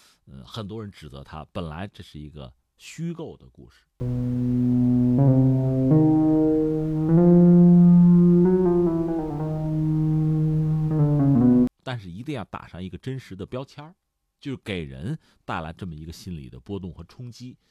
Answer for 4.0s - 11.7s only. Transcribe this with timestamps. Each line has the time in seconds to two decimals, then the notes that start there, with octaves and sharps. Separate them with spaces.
4.01 B2
5.18 C#3
5.27 C3
5.91 D#3
7.09 E3
7.17 F3
8.45 F#3
8.65 F3
8.86 E3
9.08 E3
9.18 D#3
9.30 D3
9.39 D#3
10.91 D#3
10.99 D3
11.19 C#3
11.35 A#2
11.41 B2